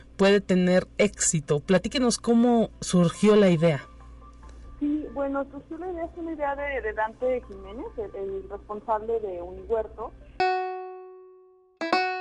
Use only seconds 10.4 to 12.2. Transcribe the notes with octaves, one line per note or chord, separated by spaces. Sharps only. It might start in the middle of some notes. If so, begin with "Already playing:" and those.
Already playing: F#4
E4
F#4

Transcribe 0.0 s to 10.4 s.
puede tener éxito. Platíquenos cómo surgió la idea. Sí, bueno, surgió la idea, es una idea de, Dante Jiménez, el, responsable de Unihuerto,